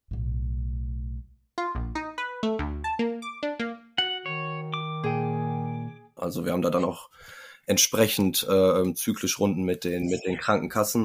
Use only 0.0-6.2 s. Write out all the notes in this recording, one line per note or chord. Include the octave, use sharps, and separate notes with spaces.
B1 A2
F4
A#1
D#4
B4
A3
D2
A5
A#3
D6
D4
A#3
F#4 F#5
D#3 C#5
D6
A#2 G#4 G5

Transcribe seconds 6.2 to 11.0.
Also wir haben da dann auch entsprechend äh, zyklisch Runden mit den mit den Krankenkassen